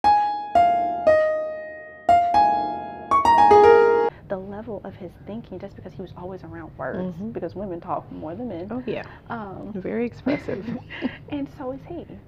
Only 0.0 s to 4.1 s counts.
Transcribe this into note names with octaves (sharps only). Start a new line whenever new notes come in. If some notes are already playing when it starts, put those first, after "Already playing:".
G#5
F5
D#5
F5
G#5
C#6
A#5
G#5
G#4
A#4